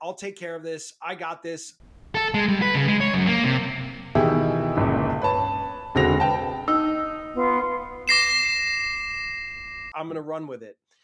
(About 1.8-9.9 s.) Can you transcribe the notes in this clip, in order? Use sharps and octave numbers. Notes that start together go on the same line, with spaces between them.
A4
G#3
G3
B4
C#3
G#3
C#5
F#2
A#3
C3
B2 D#3 E3 E4 G4 G#4
G1 C#2 A#2
B4 C#5 A5
E1 D3 C4 F#4 A#6 F7
B4 G5 A5
D#4 E6
B3 F4
D6 A#6 C7 E7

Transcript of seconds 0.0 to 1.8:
I'll take care of this. I got this.